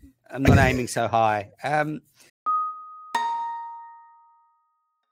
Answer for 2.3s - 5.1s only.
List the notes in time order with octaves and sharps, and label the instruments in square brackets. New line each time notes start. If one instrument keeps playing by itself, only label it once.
[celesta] D#6
[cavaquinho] A#5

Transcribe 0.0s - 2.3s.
I'm not aiming so high. Um,